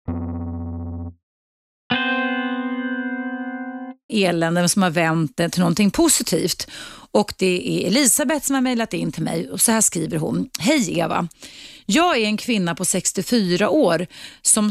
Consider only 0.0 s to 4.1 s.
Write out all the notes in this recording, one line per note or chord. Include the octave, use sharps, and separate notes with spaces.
F2 B3
B3 C4 C5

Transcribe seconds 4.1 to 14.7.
elände som har vänt det till någonting positivt. Och Det är Elisabeth som har mejlat in till mig och så här skriver hon. Hej Eva! Jag är en kvinna på 64 år som